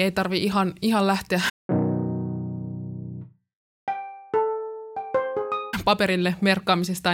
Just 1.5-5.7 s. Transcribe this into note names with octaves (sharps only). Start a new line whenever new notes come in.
F#2 B2 D#3 F#3
G5
A4
G5
C5
G#4
D#6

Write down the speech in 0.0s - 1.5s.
ei tarvi ihan, ihan lähteä